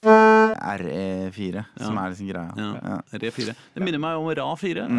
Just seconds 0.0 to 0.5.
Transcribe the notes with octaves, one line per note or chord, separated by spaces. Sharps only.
A3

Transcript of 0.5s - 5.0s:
RE4 Ja. som er liksom greia. Ja, Ja. Re 4. Det minner meg om Ra 4, Mm.